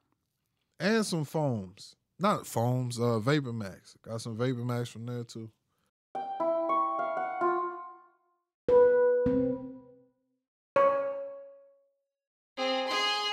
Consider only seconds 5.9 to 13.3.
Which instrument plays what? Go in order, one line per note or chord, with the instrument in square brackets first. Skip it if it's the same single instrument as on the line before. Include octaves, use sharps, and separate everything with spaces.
[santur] G5
E4
C#6
F5
F#5
F4
[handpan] B4
C4
[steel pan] C#5
[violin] C4 G#4
G#4 C6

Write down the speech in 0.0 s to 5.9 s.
and some foams. Not foams. Uh, VaporMax. Got some VaporMax from there too.